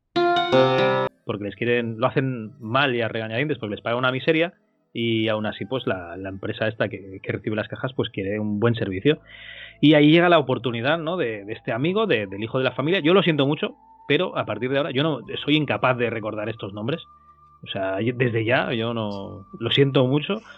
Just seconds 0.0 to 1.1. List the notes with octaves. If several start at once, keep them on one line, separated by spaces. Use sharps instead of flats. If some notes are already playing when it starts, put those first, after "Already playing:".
F4
F#5
C3
G3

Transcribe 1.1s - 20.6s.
porque les quieren, lo hacen mal y a regañadientes porque les paga una miseria y aún así pues la, empresa esta que, recibe las cajas pues quiere un buen servicio y ahí llega la oportunidad ¿no? de, de este amigo de- del hijo de la familia yo lo siento mucho pero a partir de ahora yo no soy incapaz de recordar estos nombres o sea desde ya yo no lo siento mucho